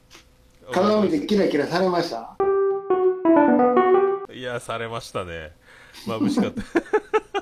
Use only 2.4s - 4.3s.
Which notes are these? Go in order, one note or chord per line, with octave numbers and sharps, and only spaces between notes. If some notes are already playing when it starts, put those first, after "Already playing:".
Already playing: G4
F#4
E4
D4
B3
B3
F#4
G4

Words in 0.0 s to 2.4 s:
鏡でキラキラされました。